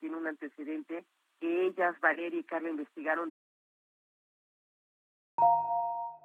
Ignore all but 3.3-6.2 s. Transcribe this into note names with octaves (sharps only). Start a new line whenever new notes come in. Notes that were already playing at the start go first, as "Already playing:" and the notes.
F5 A#5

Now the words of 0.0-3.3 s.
tiene un antecedente que ellas, Valeria y Carla investigaron